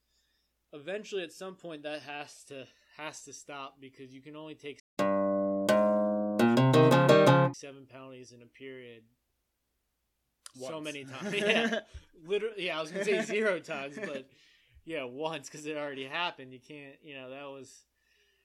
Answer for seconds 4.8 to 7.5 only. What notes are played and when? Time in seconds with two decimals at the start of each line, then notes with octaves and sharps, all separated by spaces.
4.99 G2
5.69 G#2
6.39 A#2
6.57 C3
6.73 C3 D#3
6.91 C#3 F3
7.09 D#3 G3
7.26 C#3 F3